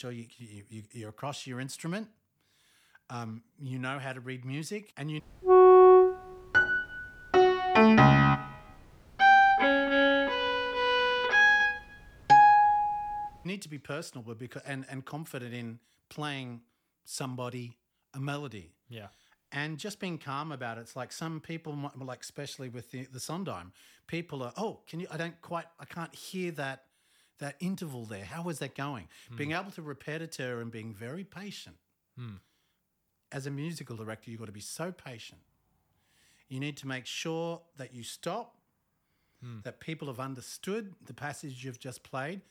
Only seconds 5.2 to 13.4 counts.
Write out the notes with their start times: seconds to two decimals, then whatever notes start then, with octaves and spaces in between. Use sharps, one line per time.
5.45 F#4
6.55 F#6
7.34 F#4
7.75 A3
7.98 C#2
9.19 G5
9.60 C#4
9.89 C#4
10.29 B4
10.74 B4
11.31 G#5
12.30 G#5